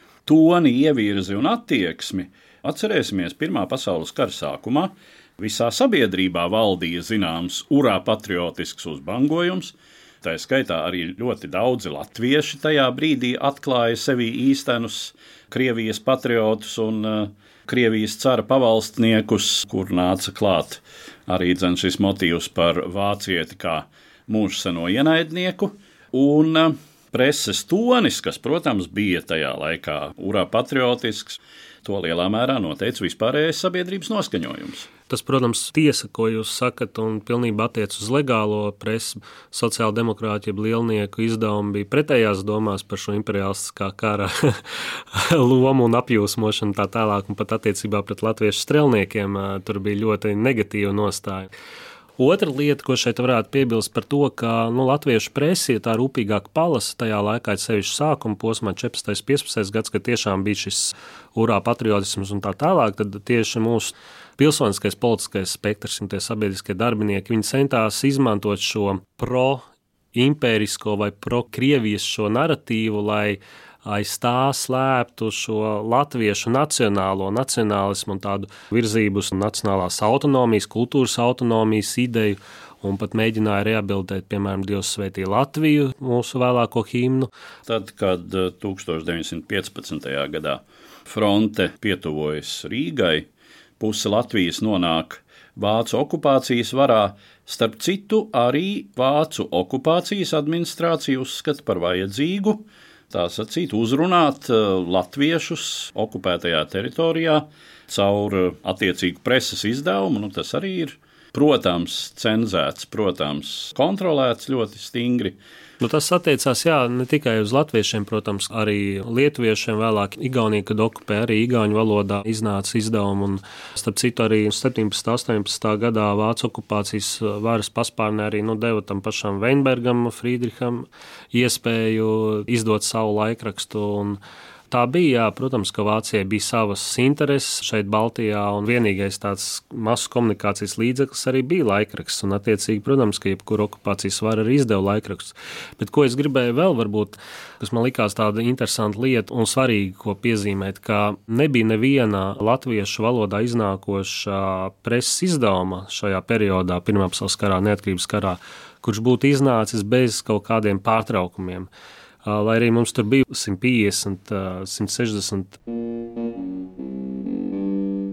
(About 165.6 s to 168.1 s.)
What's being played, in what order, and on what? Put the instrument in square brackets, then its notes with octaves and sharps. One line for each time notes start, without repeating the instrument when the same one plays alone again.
[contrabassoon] A#2
A#2
F#2
C2
F#1
G2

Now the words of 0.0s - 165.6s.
toni, ievirzi un attieksmi, atcerēsimies Pirmā pasaules kara sākumā. Visā sabiedrībā valdīja zināms urā patriotisks uzbangojums, Tā skaitā arī ļoti daudzi latvieši tajā brīdī atklāja sevi īstenus Krievijas patriotus un uh, Krievijas cara pavalstniekus, kur nāca klāt arī šis motīvs par vācieti kā mūžseno ienaidnieku. Un uh, preses tonis, kas, protams, bija tajā laikā urā patriotisks, To lielā mērā noteica vispārējais sabiedrības noskaņojums. Tas, protams, tiesa, ko jūs sakat, un pilnībā attiecas uz legālo presi. Sociāldemokrāti, jeb lielnieku izdevumi bija pretējās domās par šo imperialistiskā kara lomu un apjūsmošanu tā tālāk, un pat attiecībā pret latviešu strelniekiem tur bija ļoti negatīva nostāja. Otra lieta, ko šeit varētu piebilst par to, ka nu, latviešu presi tā rūpīgāk palasa tajā laikā, sevišķi sākuma posmā, 14. un 15. gads, kad tiešām bija šis urā patriotisms un tā tālāk, tad tieši mūsu pilsoniskais politiskais spektrs un tie sabiedriskie darbinieki, viņi centās izmantot šo pro impērisko vai pro-krievijas šo narratīvu, lai aiz tā slēptu šo latviešu nacionālo nacionālismu un tādu virzību uz nacionālās autonomijas, kultūras autonomijas ideju. Un pat mēģināja rehabilitēt, piemēram, Dievs svētī Latviju, mūsu vēlāko himnu. Tad, kad 1915. Eh, gadā fronte pietuvojas Rīgai, puse Latvijas nonāk Vācu okupācijas varā, starp citu, arī Vācu okupācijas administrācija uzskata par vajadzīgu tā sacīt, uzrunāt eh, latviešus okupētajā teritorijā caur eh, attiecīgu preses izdevumu. Nu, tas arī ir, protams, cenzēts, protams, kontrolēts ļoti stingri. Nu, tas attiecās jā, ne tikai uz latviešiem, protams, arī lietuviešiem. Vēlāk Igaunija, kad okupēja arī igauņu valodā, iznāca izdevumi. Un, starp citu, arī 17. un 18. gadā Vācu okupācijas varas paspārnē arī nu, deva tam pašam Weinbergam, Friedriham iespēju izdot savu laikrakstu. Un, Tā bija, jā, protams, ka Vācijai bija savas intereses šeit, Baltijā, un vienīgais tāds masu komunikācijas līdzeklis arī bija laikraksts. Un, attiecīgi, protams, ka jebkura okupācijas vara arī izdeva laikrakstus. Bet ko es gribēju vēl, varbūt, kas man likās tāda interesanta lieta un svarīga, ko piezīmēt, ka nebija neviena latviešu valodā iznākoša preses izdevuma šajā periodā, Pirmā pasaules karā, neatkarības karā, kurš būtu iznācis bez kaut kādiem pārtraukumiem. Lai arī mums tur bija 150, 160